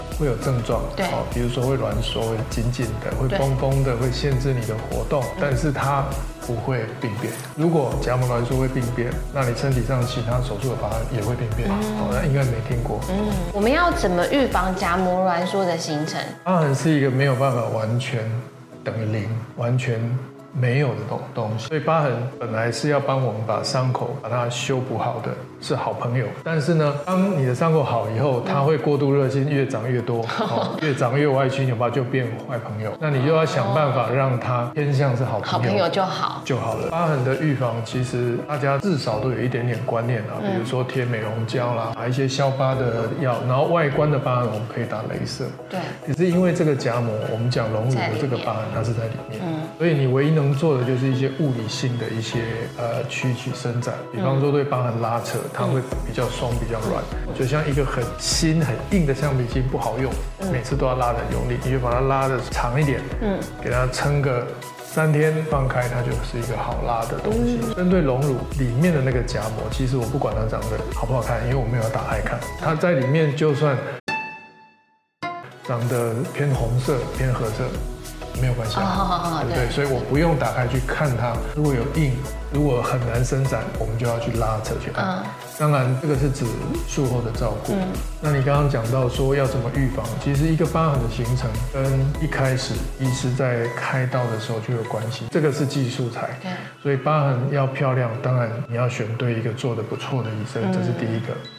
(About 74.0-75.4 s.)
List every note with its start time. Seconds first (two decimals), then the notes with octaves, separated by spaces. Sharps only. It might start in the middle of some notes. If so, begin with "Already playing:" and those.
74.08 A5
75.23 F4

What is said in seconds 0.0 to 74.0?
会有症状，对，哦，比如说会挛缩，会紧紧的，会绷绷的，会限制你的活动，但是它。不会病变。如果夹膜挛缩会病变，那你身体上其他手术的疤痕也会病变。哦，那应该没听过。嗯，我们要怎么预防夹膜挛缩的形成？疤痕是一个没有办法完全等于零，完全。没有的东东西，所以疤痕本来是要帮我们把伤口把它修补好的，是好朋友。但是呢，当你的伤口好以后，它会过度热心，越长越多，越长越歪曲扭曲，就变坏朋友。那你就要想办法让它偏向是好朋友，好朋友就好就好了。疤痕的预防，其实大家至少都有一点点观念啊，比如说贴美容胶啦，打一些消疤的药，然后外观的疤痕我们可以打镭射。对，可是因为这个夹膜，我们讲隆乳的这个疤痕，它是在里面，所以你唯一能能做的就是一些物理性的一些呃曲曲伸展，比方说对疤痕拉扯，它会比较松比较软，就像一个很新很硬的橡皮筋不好用，每次都要拉的用力，你就把它拉的长一点，嗯，给它撑个三天放开，它就是一个好拉的东西。针对隆乳里面的那个夹膜，其实我不管它长得好不好看，因为我没有打开看，它在里面就算